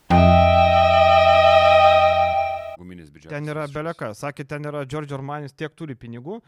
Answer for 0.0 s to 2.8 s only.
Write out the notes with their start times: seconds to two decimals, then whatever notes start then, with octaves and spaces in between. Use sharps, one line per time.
0.10 F2 D#5 E5 G5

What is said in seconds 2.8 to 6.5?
guminis biudžetas. Ten yra beleka. Sakė, ten yra Giorgio Armanis tiek turi pinigų,